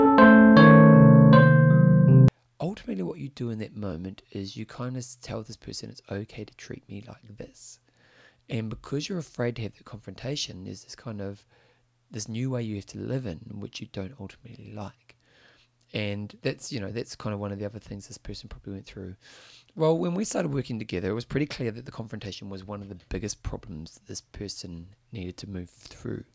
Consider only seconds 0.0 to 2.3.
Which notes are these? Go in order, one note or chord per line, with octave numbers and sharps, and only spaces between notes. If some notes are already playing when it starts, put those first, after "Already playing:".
Already playing: C#4 A4
A3 C5
D#3 C#5
C3
A#3 C5
F#3
C3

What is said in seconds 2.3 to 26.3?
ultimately, what you do in that moment is you kind of tell this person it's okay to treat me like this. And because you're afraid to have the confrontation, there's this kind of this new way you have to live in, which you don't ultimately like. and that's you know that's kind of one of the other things this person probably went through. Well when we started working together it was pretty clear that the confrontation was one of the biggest problems this person needed to move through.